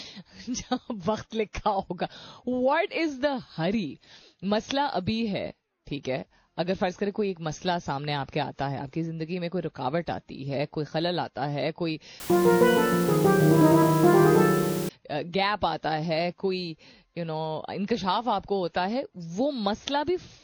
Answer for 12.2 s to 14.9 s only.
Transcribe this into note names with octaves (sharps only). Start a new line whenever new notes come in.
F#3 F4
F3 A#4
A#3 B4
C#4 A4
F3
D#3 G#4
F#3 G4
D#3
E4
D#3
D#4
D#3 E4
E4
D#3
G3 F4
G4
D#3
G#4
F#3 A4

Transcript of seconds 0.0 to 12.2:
जब वक्त लिखा होगा। वट इज़ द हरी मसला अभी है, ठीक है? अगर फ़र्ज़ करें कोई एक मसला सामने आपके आता है, आपकी ज़िंदगी में कोई रुकावट आती है, कोई खलल आता है, कोई